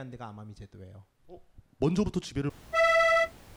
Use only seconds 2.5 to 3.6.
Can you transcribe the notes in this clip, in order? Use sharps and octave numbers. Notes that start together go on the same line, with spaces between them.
E5